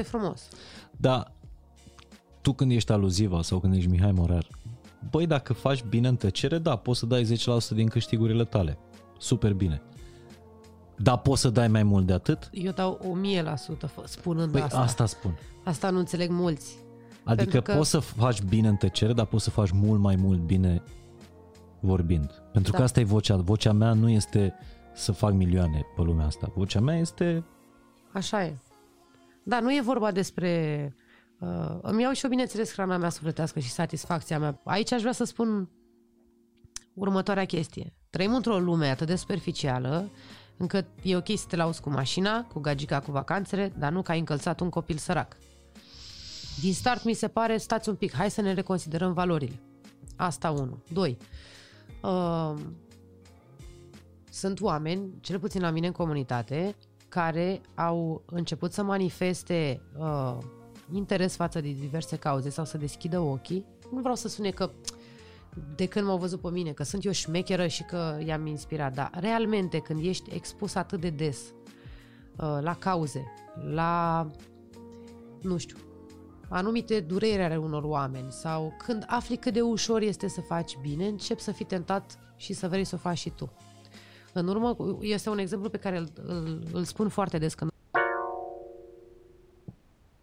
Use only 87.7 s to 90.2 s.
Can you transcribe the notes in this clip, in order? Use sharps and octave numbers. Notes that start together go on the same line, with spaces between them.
F4 F#4 A#4 C#5 D5 F#5